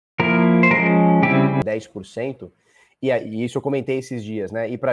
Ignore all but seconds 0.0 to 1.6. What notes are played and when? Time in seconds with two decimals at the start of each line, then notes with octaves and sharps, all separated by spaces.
0.20 F3 A#3 E4 A#4
0.63 C5
0.71 F3 G#3 C#4 A#4
1.23 C#3 G3 C4 E4 G4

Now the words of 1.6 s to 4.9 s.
10%, e, e isso eu comentei esses dias, né? E para